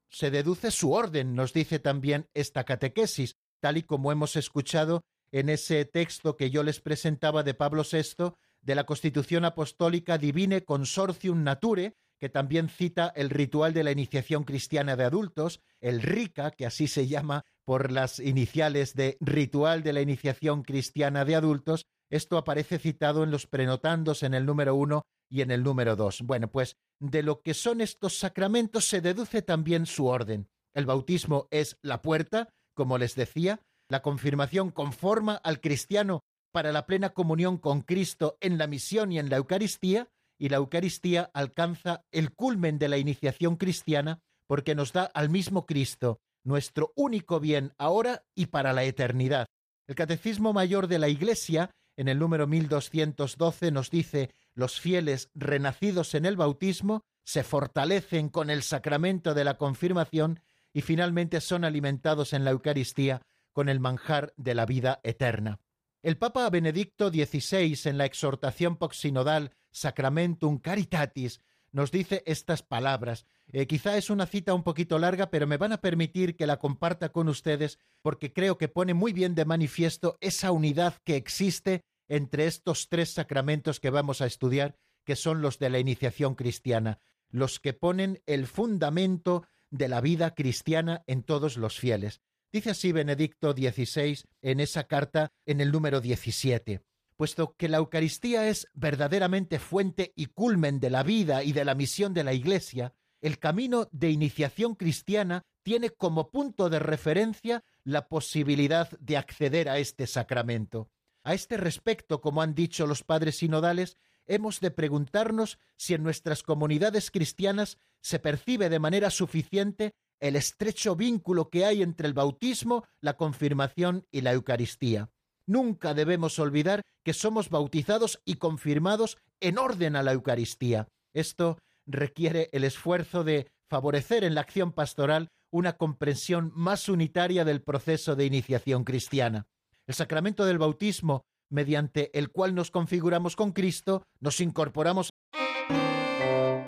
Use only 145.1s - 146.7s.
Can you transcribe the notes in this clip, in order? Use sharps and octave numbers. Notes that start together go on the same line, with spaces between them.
C4 D#4
D#3 B3 C#4 D4 C5
C3 C#5 B6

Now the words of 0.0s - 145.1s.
se deduce su orden, nos dice también esta catequesis, tal y como hemos escuchado en ese texto que yo les presentaba de Pablo VI de la Constitución Apostólica Divine Consortium Nature, que también cita el ritual de la iniciación cristiana de adultos, el RICA, que así se llama por las iniciales de Ritual de la Iniciación Cristiana de Adultos. Esto aparece citado en los prenotandos en el número uno y en el número dos. Bueno, pues de lo que son estos sacramentos se deduce también su orden. El bautismo es la puerta, como les decía, la confirmación conforma al cristiano para la plena comunión con Cristo en la misión y en la Eucaristía, y la Eucaristía alcanza el culmen de la iniciación cristiana porque nos da al mismo Cristo, nuestro único bien ahora y para la eternidad. El Catecismo Mayor de la Iglesia, en el número 1212, nos dice, los fieles renacidos en el bautismo se fortalecen con el sacramento de la confirmación y finalmente son alimentados en la Eucaristía con el manjar de la vida eterna. El Papa Benedicto XVI, en la exhortación poxinodal Sacramentum Caritatis, nos dice estas palabras. Eh, quizá es una cita un poquito larga, pero me van a permitir que la comparta con ustedes porque creo que pone muy bien de manifiesto esa unidad que existe entre estos tres sacramentos que vamos a estudiar, que son los de la iniciación cristiana, los que ponen el fundamento de la vida cristiana en todos los fieles. Dice así Benedicto XVI en esa carta en el número 17. Puesto que la Eucaristía es verdaderamente fuente y culmen de la vida y de la misión de la Iglesia, el camino de iniciación cristiana tiene como punto de referencia la posibilidad de acceder a este sacramento. A este respecto, como han dicho los padres sinodales, hemos de preguntarnos si en nuestras comunidades cristianas se percibe de manera suficiente el estrecho vínculo que hay entre el bautismo, la confirmación y la Eucaristía. Nunca debemos olvidar que somos bautizados y confirmados en orden a la Eucaristía. Esto requiere el esfuerzo de favorecer en la acción pastoral una comprensión más unitaria del proceso de iniciación cristiana. El sacramento del bautismo mediante el cual nos configuramos con Cristo, nos incorporamos